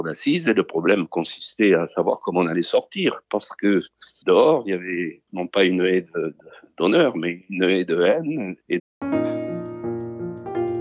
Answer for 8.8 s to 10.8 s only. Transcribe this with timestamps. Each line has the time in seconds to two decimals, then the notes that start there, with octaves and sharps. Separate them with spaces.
9.02 C#4
9.12 A#2 D#4
9.48 F3
9.84 A#2
10.19 F3
10.46 G4
10.55 A#2 F4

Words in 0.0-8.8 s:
d'assises et le problème consistait à savoir comment on allait sortir parce que dehors, il y avait non pas une haie d'honneur, mais une haie de haine et